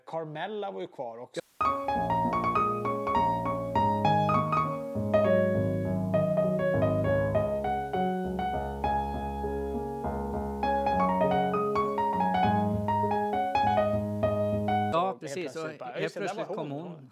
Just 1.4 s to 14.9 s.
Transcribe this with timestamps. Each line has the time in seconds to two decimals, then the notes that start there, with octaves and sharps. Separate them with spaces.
1.61 D#6
1.65 C#4 C#6
1.88 G#5
1.95 A#1
2.10 A#5
2.25 A#2
2.33 C#6
2.44 C#6
2.55 G#3 D#6
2.85 C#4 C#6
3.07 C#6
3.15 A#1 A#5
3.44 C#4 C#6
3.75 G#2 A#5
4.05 D#3 G#5
4.29 D#6
4.34 A#3 C#6
4.52 D#6
4.57 C#6
4.64 C#4
4.95 G#2
5.14 D#5
5.24 F#3 C#5
5.55 G#1
5.85 F#2
6.14 D#3 D#5
6.37 D#5
6.44 F#3
6.59 C#5
6.74 G#1
6.82 D#5
7.04 C#2 C#5
7.34 C#2 D#5
7.64 C#3 F#5
7.93 F#3 F#5
8.24 C#2
8.39 F#5
8.53 C#2
8.83 C#2 G#5
9.14 C#2
9.43 C#3
9.74 A#3
10.04 C#2
10.33 C#2
10.63 C#4 G#5
10.86 G#5
10.93 F#2
11.00 C#6
11.09 A#5
11.21 C#3 D#5
11.31 F#5
11.53 G#3 D#6
11.75 C#6
11.83 C#4
11.98 A#5
12.13 F#2 A#5
12.20 G#5
12.34 F#5
12.43 G#2 G#5
12.73 G#2
12.88 A#5
13.03 G#3
13.11 G#5
13.32 C#4 F#5
13.55 G#5
13.63 G#2 F#5
13.77 D#5
13.93 G#2
14.22 G#2 D#5
14.52 G#2
14.68 F#5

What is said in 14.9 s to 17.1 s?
Ja, Helt precis. Och plötsligt bara, helt plötsligt kom hon.